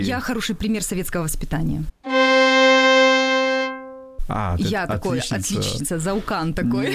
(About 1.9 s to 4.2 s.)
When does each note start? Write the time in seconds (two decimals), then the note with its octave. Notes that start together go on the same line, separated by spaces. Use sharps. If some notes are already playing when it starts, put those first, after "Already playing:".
2.08 C4 C5